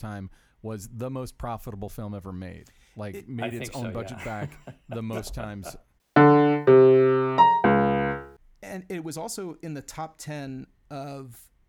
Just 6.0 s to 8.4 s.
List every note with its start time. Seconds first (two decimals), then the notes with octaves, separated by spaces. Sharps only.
6.16 D3
6.67 C3
7.38 A#5
7.64 C#2